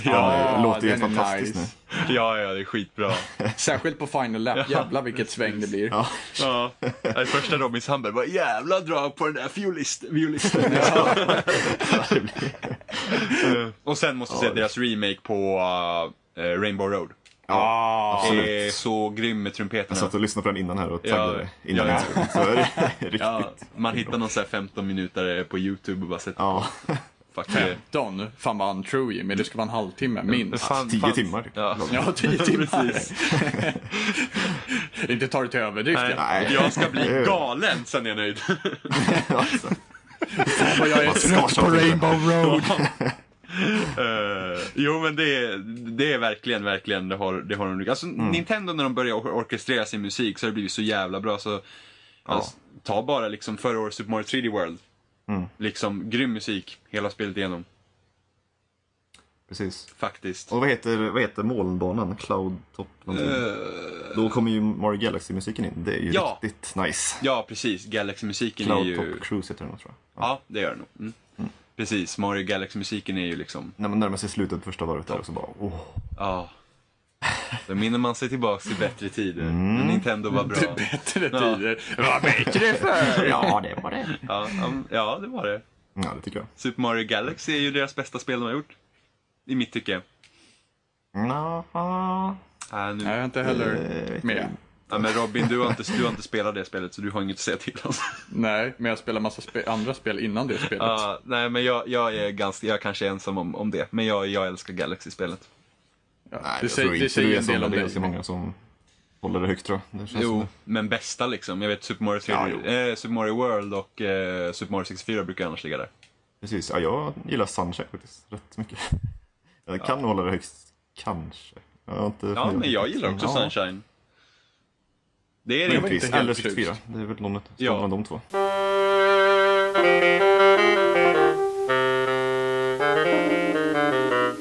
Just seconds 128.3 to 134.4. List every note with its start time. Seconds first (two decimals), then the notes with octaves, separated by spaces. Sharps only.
128.34 G3 G4
129.74 G3
129.78 F4
129.82 F3 G4
130.01 F3
130.20 G3 G4
130.38 G3
130.57 G#3 F4
130.75 G3
130.95 F3 G4
131.05 F4
131.13 D#3 G4
131.68 C3
132.06 C3
132.80 D3 G#4
132.95 D#3
133.04 F3
133.12 D#4
133.18 D4
133.29 F3
133.54 D#3
133.73 D3
133.91 C3
134.10 B2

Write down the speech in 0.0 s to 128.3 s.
Ja, det låter ju fantastiskt nice. nu. Ja, ja, det är skitbra. Särskilt på Final Lap, jävlar vilket sväng det blir. Ja, Ja, det första Robins Hamberg var jävla drag på den där violisten. Eh, Och sen måste jag säga Ja, deras remake på uh, Rainbow Road. Ja absolut. Det är så grym med Jag trumpeterna. satt och lyssnade på den innan här och Ja, taggade innan ja. inspelningen. Så är det riktigt. Ja, man hittar någon här 15 minuter på YouTube och bara sätter Ja, Fuck det. 15, fan vad untrue Jimmy, det ska vara en halvtimme minst. Fan, tio fan. timmar. Ja. Ja, 10 timmar. Precis. Inte ta det till överdrift. Nej, ja. Nej. jag ska bli galen, sen är jag nöjd. alltså. Och jag är trött på Rainbow Road. Eh, jo men det är, det är verkligen, verkligen, det har, det har de Alltså Nintendo när de börjar or- orkestrera sin musik så har det blivit så jävla bra så alltså, Ta bara liksom förra årets Super Mario 3D World. Liksom grym musik hela spelet igenom. Precis. Faktiskt. Och vad heter, vad heter molnbanan? Cloud Top någonting? Då kommer ju Mario Galaxy-musiken in. Det är ju Ja. riktigt nice. Ja precis, Galaxy-musiken är Cloud ju... Top Cruise heter den tror jag. Ja. Ja, det gör det nog. Mm. Precis, Mario Galaxy-musiken är ju liksom... När man närmar sig slutet första varvet där och så bara åh. Ja. Då minner man sig tillbaka till bättre tider. När Nintendo var bra. Till bättre Ja. tider. Vad bättre för! Ja, det var det. Ja, um, ja, det var det. Ja, det tycker jag. Super Mario Galaxy är ju deras bästa spel de har gjort. I mitt tycke. Nå, Äh, nu. Nej, jag är inte heller Eh, med. Ja, men Robin, du har, inte, du har inte spelat det spelet så du har inget att säga till om. Nej, men jag spelar massa spe- andra spel innan det spelet. Ja, nej, men jag, jag är ganska, jag är kanske ensam om, om det. Men jag, jag älskar Galaxy-spelet. Ja, Nej, det, säger, det säger är en del om det är dig. ganska många som håller det högt tror jag. Det känns Jo, som men bästa liksom. Jag vet Super Mario, 3, Ja, eh, Super Mario World och eh, Super Mario 64 brukar annars ligga där. Precis, ja, jag gillar Sunshine faktiskt rätt mycket. Jag kan hålla det högst, kanske. Jag har inte Ja, men jag gillar också ja, Sunshine. Det är det Men- inte helt eller slut. 64. Det är väl någon Ja. ja. bland de två.